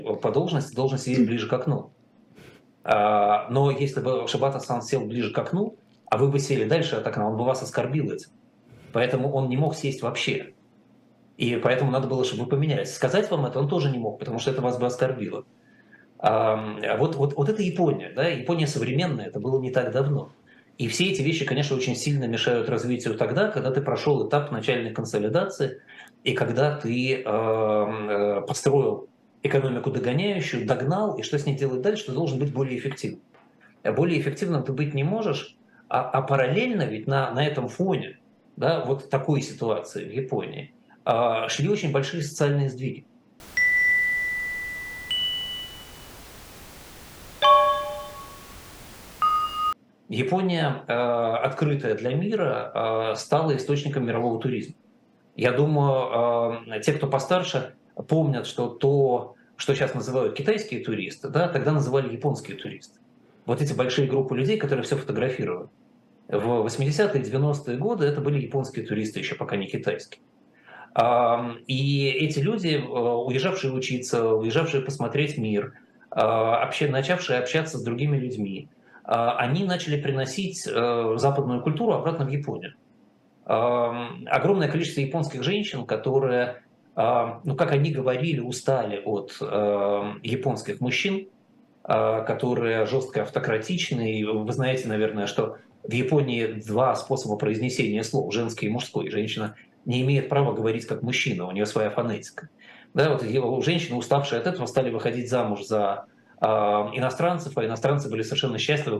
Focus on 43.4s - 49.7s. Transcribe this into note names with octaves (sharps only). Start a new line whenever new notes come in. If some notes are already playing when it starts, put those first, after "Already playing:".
B6
F#7
D5 G#5 C#6
D#6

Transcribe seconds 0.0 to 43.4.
по должности должен сидеть ближе к окну. А, но если бы Шабата-сан сел ближе к окну, а вы бы сели дальше от окна, он бы вас оскорбил этим. Поэтому он не мог сесть вообще. И поэтому надо было, чтобы вы поменялись. Сказать вам это он тоже не мог, потому что это вас бы оскорбило. А вот, вот, вот это Япония. Да? Япония современная, это было не так давно. И все эти вещи, конечно, очень сильно мешают развитию тогда, когда ты прошел этап начальной консолидации, и когда ты э, построил экономику догоняющую, догнал, и что с ней делать дальше, ты должен быть более эффективным. Более эффективным ты быть не можешь, а, а параллельно ведь на, на этом фоне да, вот такой ситуации в Японии шли очень большие социальные сдвиги.